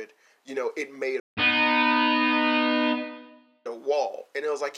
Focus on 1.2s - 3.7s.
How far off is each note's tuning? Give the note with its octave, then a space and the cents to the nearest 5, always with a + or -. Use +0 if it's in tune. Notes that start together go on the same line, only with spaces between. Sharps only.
B3 +0 D#4 -20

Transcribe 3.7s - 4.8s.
a wall. And it was like,